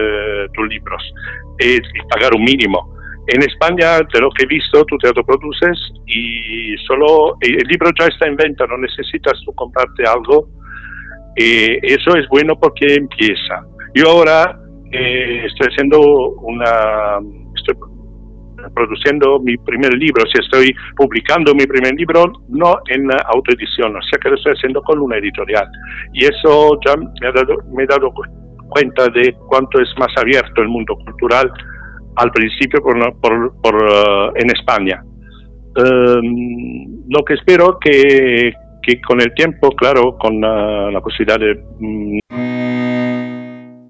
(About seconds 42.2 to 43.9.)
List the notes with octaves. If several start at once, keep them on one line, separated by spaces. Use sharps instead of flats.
B2 D#4